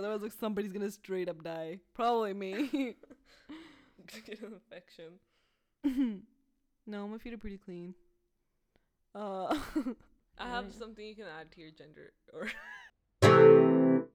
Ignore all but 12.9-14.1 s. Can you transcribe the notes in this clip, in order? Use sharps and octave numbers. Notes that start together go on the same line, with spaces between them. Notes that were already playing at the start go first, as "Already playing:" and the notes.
C3 E3 A3